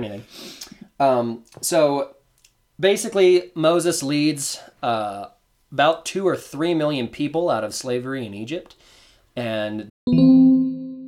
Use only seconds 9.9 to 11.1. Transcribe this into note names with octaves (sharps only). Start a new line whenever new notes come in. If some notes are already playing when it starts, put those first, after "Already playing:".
B3
E3
C4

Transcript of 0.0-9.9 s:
anything. Um, so basically, Moses leads uh, about two or three million people out of slavery in Egypt, and